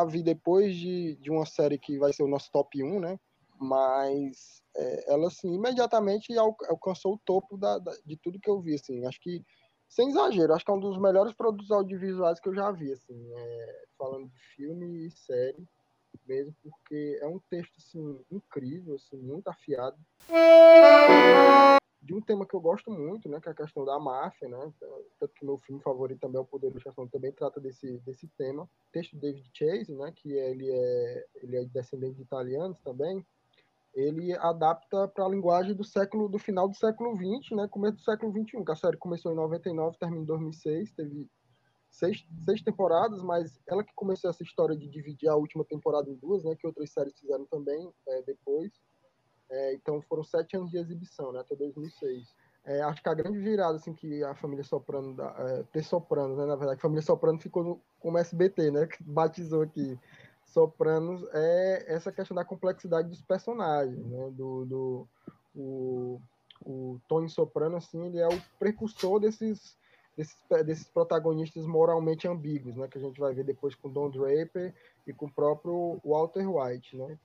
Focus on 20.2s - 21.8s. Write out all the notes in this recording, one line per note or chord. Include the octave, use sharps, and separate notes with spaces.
E4
E4
D4
D3 F#3 B3
C#4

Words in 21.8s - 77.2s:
de um tema que eu gosto muito, né, que é a questão da máfia, né, tanto que meu filme favorito também é O Poder do Chefão, também trata desse, desse tema. O texto de David Chase, né, que ele é, ele é descendente de italianos também, ele adapta para a linguagem do século do final do século 20, né, começo do século 21, que a série começou em 99, terminou em 2006, teve seis, seis temporadas, mas ela que começou essa história de dividir a última temporada em duas, né, que outras séries fizeram também é, depois. É, então foram sete anos de exibição, né, até 2006. É, acho que a grande virada assim que a família Soprano, é, ter Sopranos, né, na verdade, a família Soprano ficou no, como SBT, né, que batizou aqui Sopranos, é essa questão da complexidade dos personagens, né, do, do o, o Tony Soprano, assim, ele é o precursor desses desses, desses protagonistas moralmente ambíguos, né, que a gente vai ver depois com Don Draper e com o próprio Walter White, né?